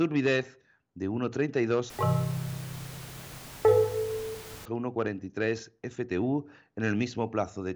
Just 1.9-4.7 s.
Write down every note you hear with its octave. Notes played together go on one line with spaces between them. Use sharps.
G#2 C3 E3
G#2 A4 B4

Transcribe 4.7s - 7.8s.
a 1,43 FTU en el mismo plazo de